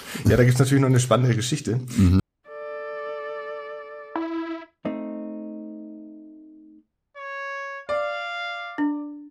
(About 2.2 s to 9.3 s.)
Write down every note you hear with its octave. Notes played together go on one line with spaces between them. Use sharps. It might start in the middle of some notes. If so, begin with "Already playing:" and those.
A4 D5
E4
A3 C4 D#4
C#5
D5 F5
D4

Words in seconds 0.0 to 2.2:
Ja, da gibt's natürlich noch eine spannende Geschichte. Mhm.